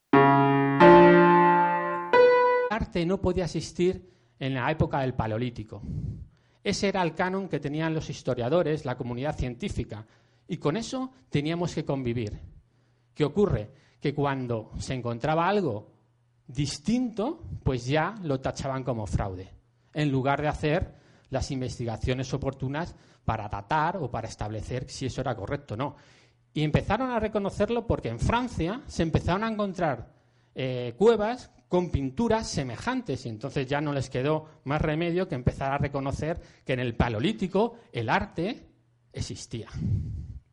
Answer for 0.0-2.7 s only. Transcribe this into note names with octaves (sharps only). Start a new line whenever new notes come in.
C#3
F3 D4
B4